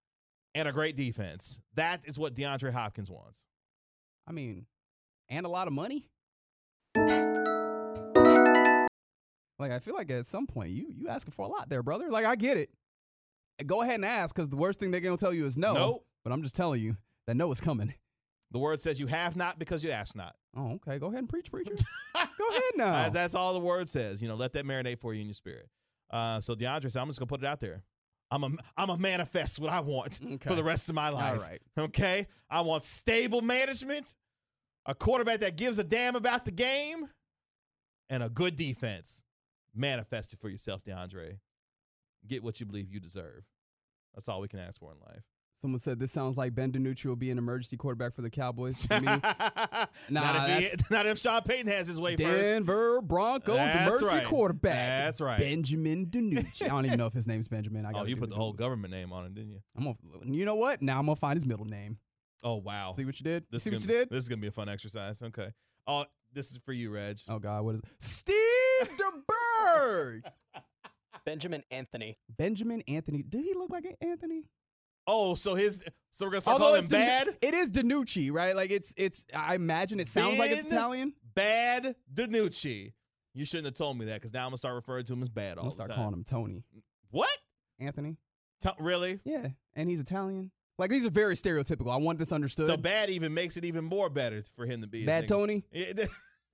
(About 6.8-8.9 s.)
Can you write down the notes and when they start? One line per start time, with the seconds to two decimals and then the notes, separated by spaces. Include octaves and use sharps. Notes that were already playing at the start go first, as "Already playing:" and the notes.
6.95 A3 D#4 A4 A5 A6
7.10 F#5 F#6
7.35 F#5 F#6
7.46 E5 E6
8.15 B3 D#4 F#4 B4 D#5 D#6
8.25 E5 E6
8.35 F#5 F#6
8.45 A5 A6
8.55 B5 B6
8.65 A5 A6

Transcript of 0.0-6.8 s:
and a great defense. That is what DeAndre Hopkins wants. I mean, and a lot of money.